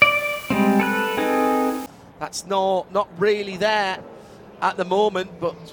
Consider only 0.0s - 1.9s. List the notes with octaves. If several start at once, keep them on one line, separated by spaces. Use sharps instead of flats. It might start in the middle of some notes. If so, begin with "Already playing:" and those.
D5
G3 G#3 C4
A4 B4 F#6
C4 D#4 G#4 A4 B4